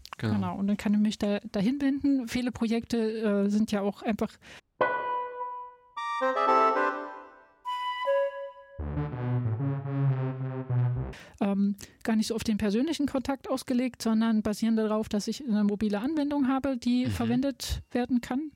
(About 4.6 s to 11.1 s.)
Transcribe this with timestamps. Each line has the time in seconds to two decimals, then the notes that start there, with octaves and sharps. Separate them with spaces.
4.81 B4
5.97 A#5 D6
6.22 C4 C5 A#5
6.36 G#4 D5 E5
6.47 C4 E4 G4 A4 A5
6.75 D4 G4 B4 C5
7.66 B5
8.06 C#5
8.79 D2
8.97 D3
9.12 B2
9.45 A2
9.59 C#3
9.85 C#3
10.08 C3
10.40 C3
10.69 B2
10.96 C2